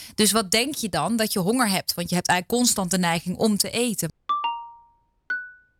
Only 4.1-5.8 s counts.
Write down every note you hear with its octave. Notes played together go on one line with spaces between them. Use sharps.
D6
A#5
F#6